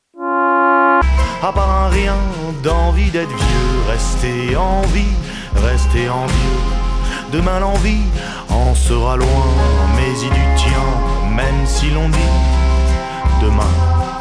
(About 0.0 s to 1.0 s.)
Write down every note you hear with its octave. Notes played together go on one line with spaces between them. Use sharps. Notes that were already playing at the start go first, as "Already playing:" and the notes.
C#4 F4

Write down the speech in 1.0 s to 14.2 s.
à part un rien d'envie d'être vieux. Rester en vie, rester envieux. Demain l'envie en sera loin, mais il du tient, même si l'on dit demain